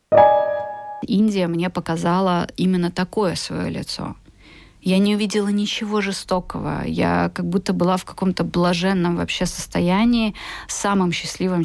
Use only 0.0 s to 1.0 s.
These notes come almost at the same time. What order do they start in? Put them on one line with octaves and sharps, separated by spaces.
D#5 D5 G#5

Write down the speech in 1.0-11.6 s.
Индия мне показала именно такое свое лицо. Я не увидела ничего жестокого. Я как будто была в каком-то блаженном вообще состоянии, самым счастливым